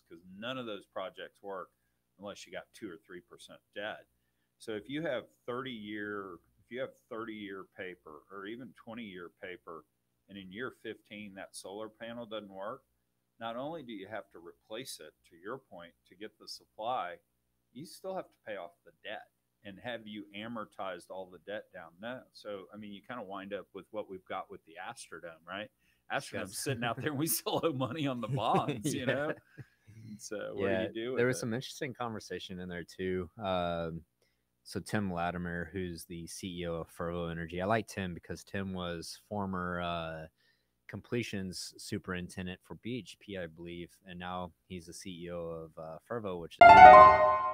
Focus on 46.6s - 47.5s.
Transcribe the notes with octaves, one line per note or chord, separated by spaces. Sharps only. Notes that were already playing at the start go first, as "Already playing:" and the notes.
F5
A5
F#5
D#5
C6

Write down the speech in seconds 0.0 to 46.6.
because none of those projects work unless you got two or three percent debt. So if you have 30 year, if you have 30 year paper or even 20 year paper, and in year 15 that solar panel doesn't work, not only do you have to replace it, to your point, to get the supply, you still have to pay off the debt and have you amortized all the debt down? No. So, I mean, you kind of wind up with what we've got with the Astrodome, right? Astrodome's sitting out there and we still owe money on the bonds, you know? So, what yeah, do you do? there was it? some interesting conversation in there too. Um, so, Tim Latimer, who's the CEO of Fervo Energy, I like Tim because Tim was former uh, completions superintendent for BHP, I believe, and now he's the CEO of uh, Fervo, which